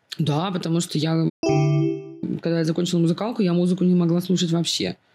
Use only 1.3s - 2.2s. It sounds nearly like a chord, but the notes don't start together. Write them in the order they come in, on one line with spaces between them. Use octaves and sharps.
E4 G4 D3